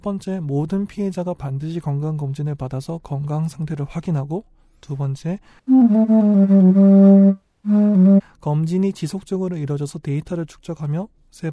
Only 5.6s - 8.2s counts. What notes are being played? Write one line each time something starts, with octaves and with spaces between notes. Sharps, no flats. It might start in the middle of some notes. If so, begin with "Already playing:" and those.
C4
A#3
G#3
A3
A3
G#3
G3
G3
F#3
G3
G#3
F#3
G3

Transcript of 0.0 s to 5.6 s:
번째 모든 피해자가 반드시 건강 검진을 받아서 건강 상태를 확인하고 두 번째